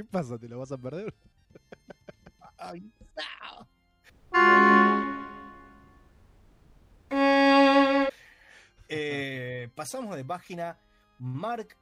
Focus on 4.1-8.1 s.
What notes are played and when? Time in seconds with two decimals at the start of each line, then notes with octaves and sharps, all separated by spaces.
4.34 G#3 C#4 F4 F#4
7.13 C#4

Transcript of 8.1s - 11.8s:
Eh, pasamos de página. Mark